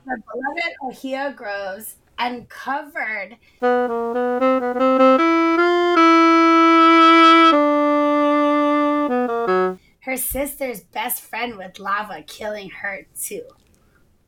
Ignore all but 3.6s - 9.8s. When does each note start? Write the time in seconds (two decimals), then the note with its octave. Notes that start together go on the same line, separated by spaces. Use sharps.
3.62 B3
3.88 A#3
4.14 B3
4.40 C4
4.60 B3
4.74 B3
4.79 C4
4.99 C4
5.18 E4
5.57 F4
5.96 E4
7.52 D4
9.08 B3
9.28 A#3
9.47 F#3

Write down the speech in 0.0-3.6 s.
the beloved ohia groves and covered